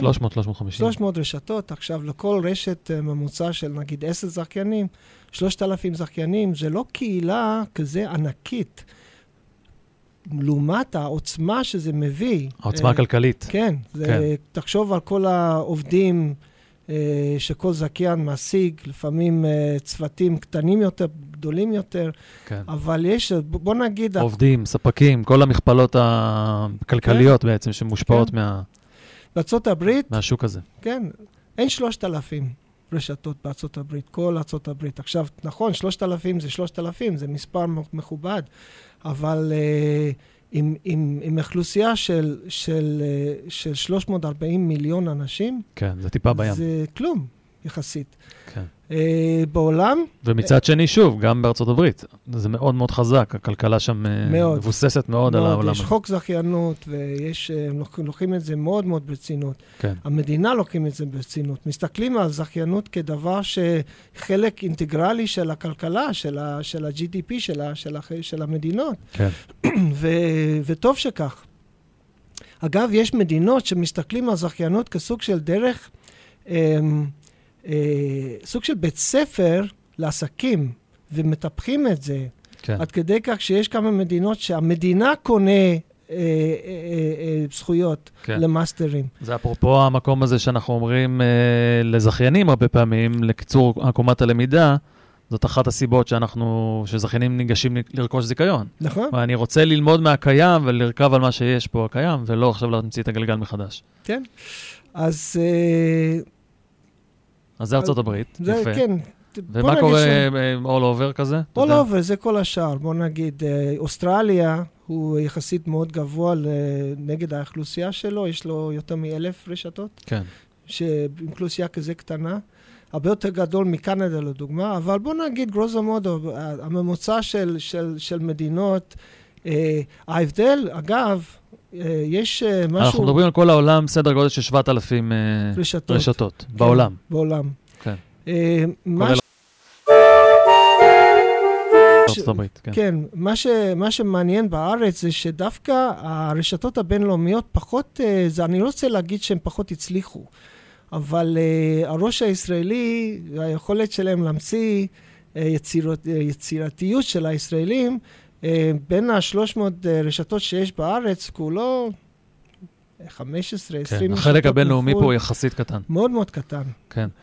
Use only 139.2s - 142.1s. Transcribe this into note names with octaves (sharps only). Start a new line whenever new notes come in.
A4 D5 E5 D6
G4 A#5
F#4 G#4 A#4 F5
G4
E4 A4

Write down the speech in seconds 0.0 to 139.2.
300, 350. 300 רשתות, עכשיו לכל רשת אה, ממוצע של נגיד 10 זכיינים, 3,000 זכיינים, זה לא קהילה כזה ענקית. לעומת העוצמה שזה מביא. העוצמה אה, הכלכלית. כן, זה, כן. תחשוב על כל העובדים אה, שכל זכיין משיג, לפעמים אה, צוותים קטנים יותר, גדולים יותר, כן. אבל יש, בוא נגיד, עובדים, ספקים, כל המכפלות הכלכליות בעצם שמושפעות כן. מה- בארצות הברית, מהשוק הזה. כן, אין 3,000 רשתות בארצות הברית, כל ארצות הברית. עכשיו, נכון, 3,000 זה 3,000, זה מספר מכובד, אבל uh, עם, עם, עם אוכלוסייה של, של, uh, של 340 מיליון אנשים, כן, זה טיפה בים. זה כלום יחסית. כן. אה, בעולם. ומצד שני, שוב, גם בארצות הברית, זה מאוד מאוד חזק, הכלכלה שם אה, מאוד. מבוססת מאוד על מאוד, העולם יש. חוק זכיינות, ויש, אה, הם לוק- לוקחים את זה מאוד מאוד ברצינות. כן, המדינה לוקחים את זה ברצינות. מסתכלים על זכיינות כדבר שחלק אינטגרלי של הכלכלה, של, ה, של ה-GDP של, ה, של, ה, של המדינות, כן. ו, וטוב שכך. אגב, יש מדינות שמסתכלים על זכיינות כסוג של דרך, אה, אה, סוג של בית ספר לעסקים, ומטפחים את זה. כן. עד כדי כך שיש כמה מדינות שהמדינה קונה אה, אה, אה, זכויות כן. למאסטרים. זה אפרופו המקום הזה שאנחנו אומרים אה, לזכיינים הרבה פעמים, לקיצור עקומת הלמידה, זאת אחת הסיבות שאנחנו, שזכיינים ניגשים לרכוש זיכיון. נכון? אני רוצה ללמוד מהקיים ולרכב על מה שיש פה הקיים, ולא עכשיו להמציא את הגלגל מחדש. כן. אז אה, אז זה ארצות הברית, זה, יפה. כן. ומה קורה ש- אה, all over כזה? all over זה כל השאר. בוא נגיד, אה, אוסטרליה הוא יחסית מאוד גבוה נגד האוכלוסייה שלו, יש לו יותר מאלף רשתות, כן, שאוכלוסייה כזה קטנה. הרבה יותר גדול מקנדה לדוגמה, אבל בוא נגיד גרוזו מודו, הממוצע של, של, של מדינות, אה, ההבדל, אגב, אה, יש אה, משהו... אנחנו מדברים על כל העולם, סדר גודל של 7,000 אה, רשתות. רשתות כן, בעולם, בעולם. כן. אה, כולל